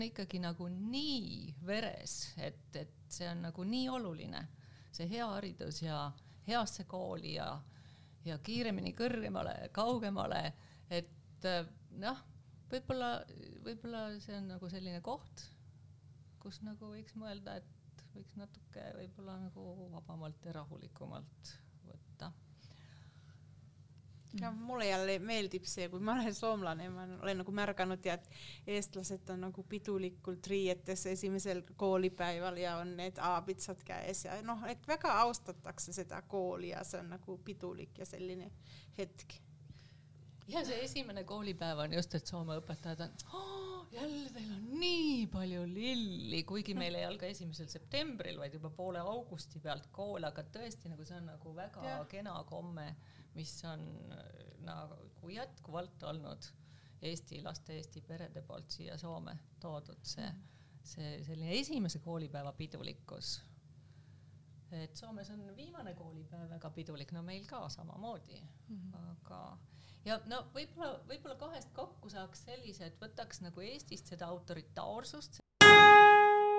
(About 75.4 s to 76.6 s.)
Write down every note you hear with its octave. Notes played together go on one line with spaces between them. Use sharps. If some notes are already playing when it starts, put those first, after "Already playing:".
G#4